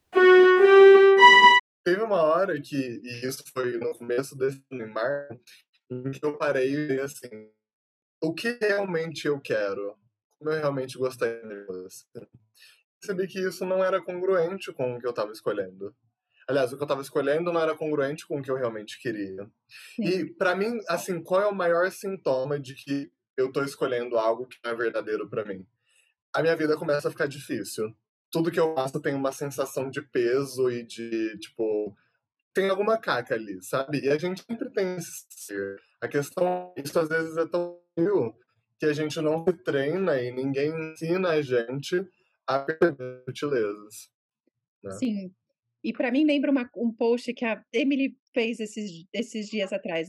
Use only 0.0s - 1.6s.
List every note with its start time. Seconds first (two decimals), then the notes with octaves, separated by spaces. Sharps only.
0.13 F#4
0.60 G4
1.20 B5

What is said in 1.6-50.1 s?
teve uma hora que, e isso foi no começo desse Neymar, em que eu parei e assim, o que realmente eu quero? Como eu realmente gostaria de você? Percebi que isso não era congruente com o que eu estava escolhendo. Aliás, o que eu estava escolhendo não era congruente com o que eu realmente queria. E, para mim, assim, qual é o maior sintoma de que eu tô escolhendo algo que não é verdadeiro para mim. A minha vida começa a ficar difícil. Tudo que eu faço tem uma sensação de peso e de, tipo, tem alguma caca ali, sabe? E a gente sempre tem esse ser. A questão, isso às vezes é tão frio que a gente não se treina e ninguém ensina a gente a perceber sutilezas. Né? Sim. E para mim lembra uma, um post que a Emily fez esses, esses dias atrás,